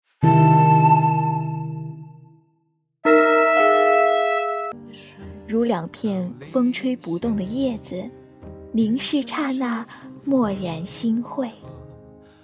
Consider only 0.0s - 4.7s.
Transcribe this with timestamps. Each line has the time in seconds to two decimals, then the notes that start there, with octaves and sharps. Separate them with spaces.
0.23 C3 D#3 E4 A5
3.05 D#4 A#4 E5 A#6
3.57 G#4 F5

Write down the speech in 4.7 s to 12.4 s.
如两片风吹不动的叶子，凝视刹那，默然心会。